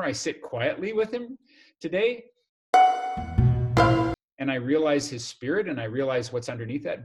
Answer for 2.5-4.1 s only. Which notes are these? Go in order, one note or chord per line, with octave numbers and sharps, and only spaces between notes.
F#5
E2
B2
A#1 E4 C5 F5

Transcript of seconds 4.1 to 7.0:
and I realize his spirit and I realize what's underneath that.